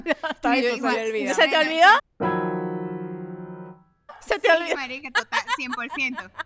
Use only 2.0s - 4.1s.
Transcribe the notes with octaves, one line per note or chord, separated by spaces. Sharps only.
D#3 F3 F#3 B5 E6 G#6